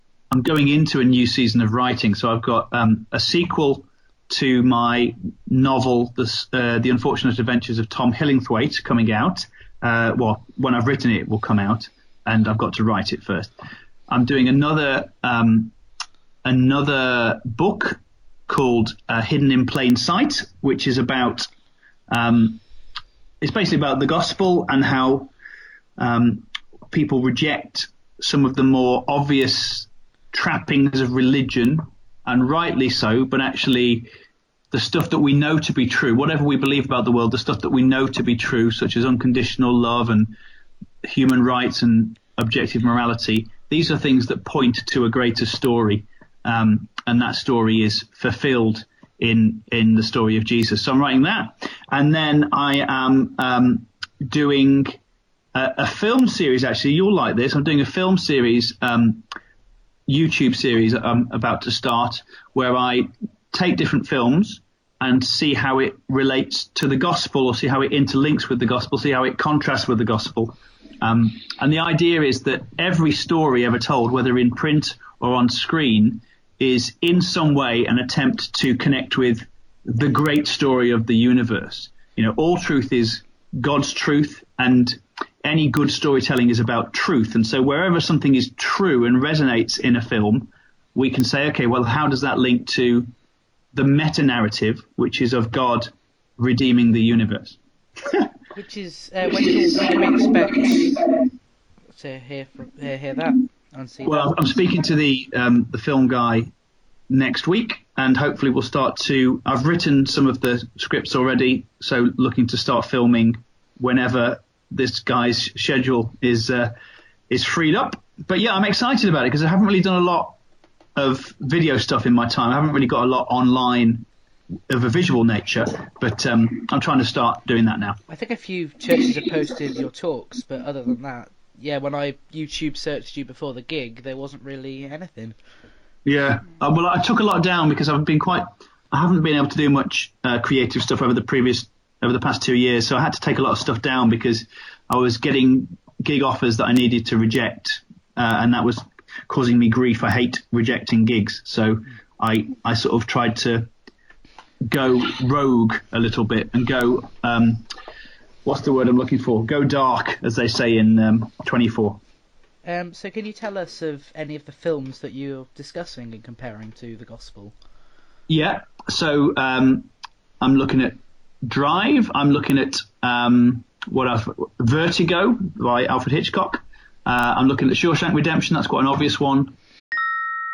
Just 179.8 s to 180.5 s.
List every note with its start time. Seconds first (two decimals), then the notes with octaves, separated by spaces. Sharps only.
179.92 A#6
179.97 E6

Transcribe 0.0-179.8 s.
I'm going into a new season of writing, so I've got um, a sequel to my novel, The, uh, the Unfortunate Adventures of Tom Hillingthwaite, coming out. Uh, well, when I've written it, it will come out, and I've got to write it first. I'm doing another um, another book called uh, Hidden in Plain Sight, which is about um, it's basically about the gospel and how um, people reject some of the more obvious trappings of religion, and rightly so, but actually the stuff that we know to be true, whatever we believe about the world, the stuff that we know to be true, such as unconditional love and human rights and objective morality, these are things that point to a greater story, um, and that story is fulfilled in in the story of Jesus. So I'm writing that, and then I am um, doing a, a, film series. Actually, you'll like this. I'm doing a film series, um, YouTube series. I'm about to start, where I take different films and see how it relates to the gospel, or see how it interlinks with the gospel, see how it contrasts with the gospel, um, and the idea is that every story ever told, whether in print or on screen, is in some way an attempt to connect with the great story of the universe. You know, all truth is God's truth, and any good storytelling is about truth. And so wherever something is true and resonates in a film, we can say, okay, well, how does that link to the meta narrative, which is of God redeeming the universe? Which is uh, when, can, we expect to hear from, uh, hear that and see Well, that? I'm speaking to the um, the film guy next week, and hopefully we'll start to. I've written some of the scripts already, so looking to start filming whenever this guy's schedule is uh, is freed up. But yeah, I'm excited about it because I haven't really done a lot of video stuff in my time. I haven't really got a lot online of a visual nature, but um, I'm trying to start doing that now. I think a few churches have posted your talks, but other than that, yeah, when I YouTube searched you before the gig, there wasn't really anything. Yeah, uh, well, I took a lot down because I've been quite, I haven't been able to do much uh, creative stuff over the previous, over the past two years, so I had to take a lot of stuff down because I was getting gig offers that I needed to reject, uh, and that was causing me grief. I hate rejecting gigs, so I I sort of tried to go rogue a little bit and go um, what's the word I'm looking for? Go dark, as they say in um, 24. Um, so, can you tell us of any of the films that you're discussing and comparing to the Gospel? Yeah. So, um, I'm looking at Drive. I'm looking at um, what else? Vertigo by Alfred Hitchcock. Uh, I'm looking at Shawshank Redemption. That's quite an obvious one.